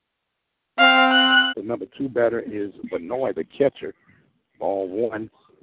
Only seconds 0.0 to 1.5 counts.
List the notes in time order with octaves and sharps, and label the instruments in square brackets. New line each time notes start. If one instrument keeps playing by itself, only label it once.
[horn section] C4 [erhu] F5
[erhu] F#6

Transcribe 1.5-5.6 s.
The number two batter is Benoit, the catcher. Ball one